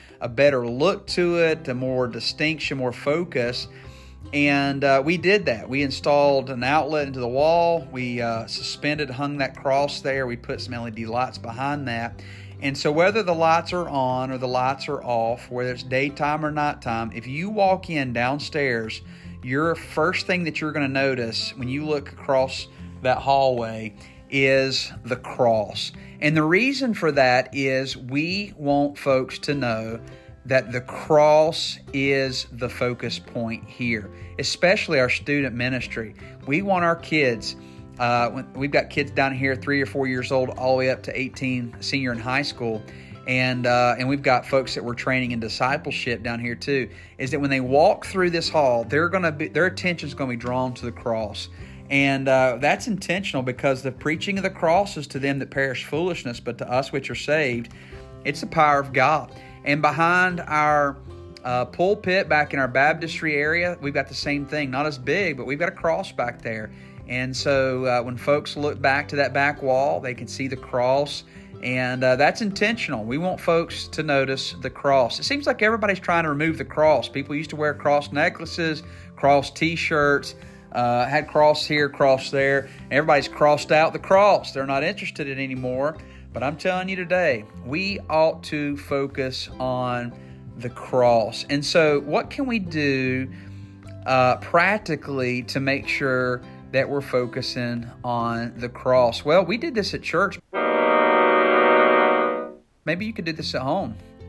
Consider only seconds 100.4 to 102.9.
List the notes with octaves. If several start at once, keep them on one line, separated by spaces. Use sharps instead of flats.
B2 F#3 G3 A#3 B3 D#4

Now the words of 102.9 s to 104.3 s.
Maybe you could do this at home.